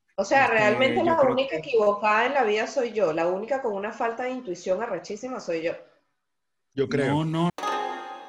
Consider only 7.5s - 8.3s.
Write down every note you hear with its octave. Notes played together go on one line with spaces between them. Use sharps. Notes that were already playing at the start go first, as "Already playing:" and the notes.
F3 F#3 C4 G#4